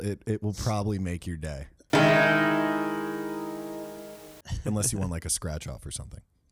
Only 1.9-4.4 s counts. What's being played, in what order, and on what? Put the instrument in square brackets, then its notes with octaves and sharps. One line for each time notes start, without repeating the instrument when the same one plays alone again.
[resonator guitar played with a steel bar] D#3 G#3 [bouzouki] D#4 E4